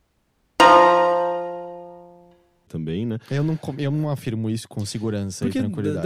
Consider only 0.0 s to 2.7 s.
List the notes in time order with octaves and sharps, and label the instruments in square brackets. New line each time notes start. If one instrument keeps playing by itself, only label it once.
[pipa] F3 A#5